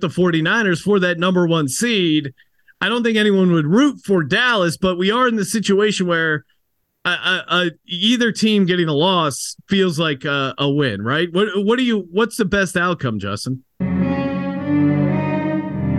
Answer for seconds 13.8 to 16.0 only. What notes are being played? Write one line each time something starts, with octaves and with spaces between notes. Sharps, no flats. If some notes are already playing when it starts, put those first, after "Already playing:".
Already playing: F2 C#3 F#3
C#4
G2 D3 F#3 D4
D#4
F2 C3 D#3 G3 D4